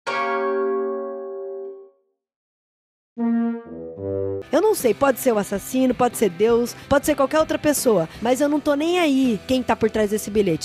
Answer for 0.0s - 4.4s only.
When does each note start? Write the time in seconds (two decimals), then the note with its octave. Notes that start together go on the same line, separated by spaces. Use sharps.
0.07 A#3 C#4 G4 C#5
3.18 A#3
3.66 E2
3.97 G2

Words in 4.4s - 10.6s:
Eu não sei, pode ser o assassino, pode ser Deus, pode ser qualquer outra pessoa. Mas eu não tô nem aí quem tá por trás desse bilhete.